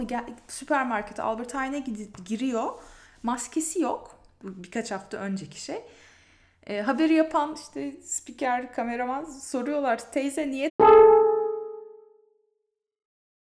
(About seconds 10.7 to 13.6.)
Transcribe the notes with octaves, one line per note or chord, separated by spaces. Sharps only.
G#4 A4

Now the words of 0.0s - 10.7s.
Gel, süpermarkete Albert Einstein'e giriyor. Maskesi yok. Birkaç hafta önceki şey. E, haberi yapan işte spiker, kameraman soruyorlar. Teyze niye